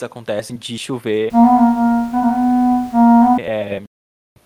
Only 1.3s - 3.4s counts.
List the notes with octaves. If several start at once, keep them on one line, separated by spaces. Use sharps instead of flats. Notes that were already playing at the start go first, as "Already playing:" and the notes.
A#3
B3
A#3
A#3
B3
A#3
B3
A#3
B3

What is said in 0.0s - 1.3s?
acontecem de chover.